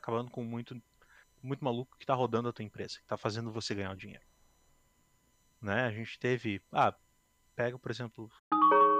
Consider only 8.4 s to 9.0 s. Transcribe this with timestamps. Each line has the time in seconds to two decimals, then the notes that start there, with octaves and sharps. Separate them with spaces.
8.52 D#4 D#6
8.62 C#6
8.71 G#4 C#5 A#5
8.81 C#6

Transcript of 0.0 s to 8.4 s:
acabando com muito, muito maluco que está rodando a tua empresa, que está fazendo você ganhar dinheiro, né? A gente teve, ah, pega por exemplo